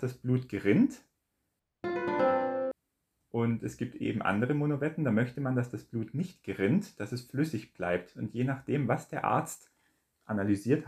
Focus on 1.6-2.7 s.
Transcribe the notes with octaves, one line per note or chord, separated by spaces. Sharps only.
F4
B4
D4
C4